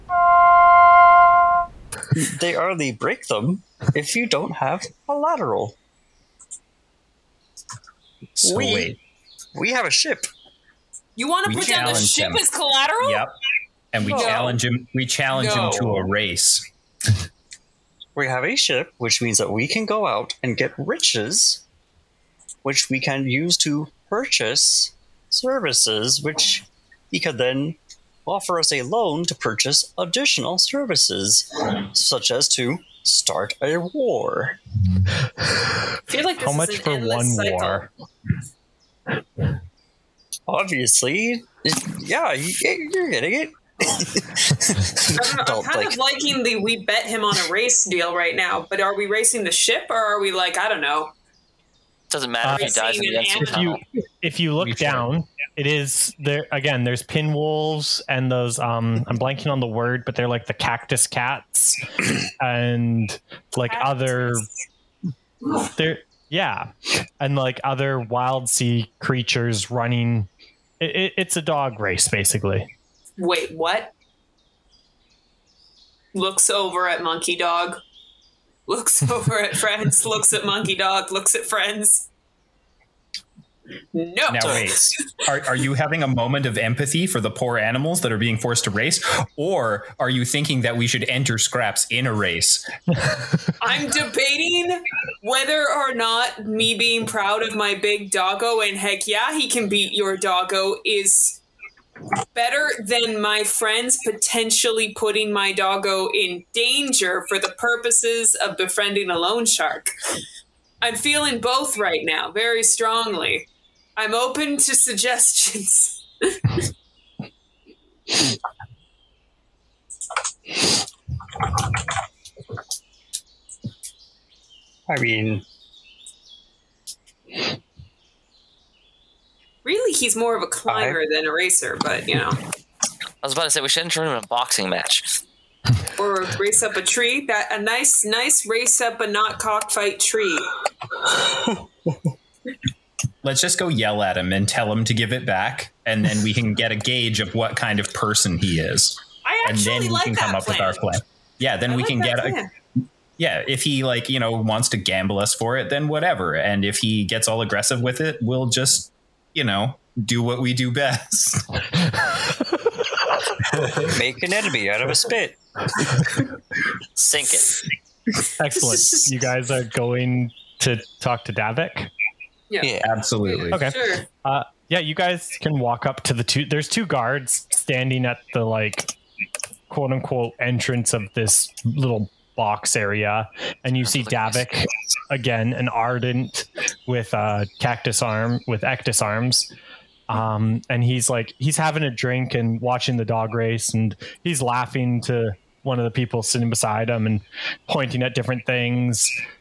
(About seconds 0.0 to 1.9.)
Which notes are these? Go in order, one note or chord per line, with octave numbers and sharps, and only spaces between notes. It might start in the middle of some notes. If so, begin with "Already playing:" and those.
F5 C6